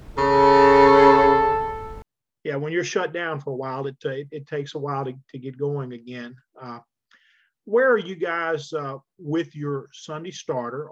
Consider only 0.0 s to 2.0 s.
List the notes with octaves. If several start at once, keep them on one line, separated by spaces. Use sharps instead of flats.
C#3 A4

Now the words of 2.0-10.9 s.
Yeah, when you're shut down for a while, it it, it takes a while to, to get going again. Uh, where are you guys uh, with your Sunday starter?